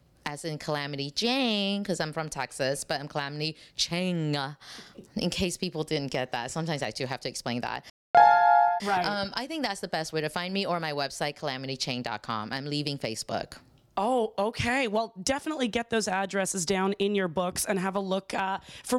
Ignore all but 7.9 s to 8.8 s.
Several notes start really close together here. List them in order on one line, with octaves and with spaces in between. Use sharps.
F5 G#5 A5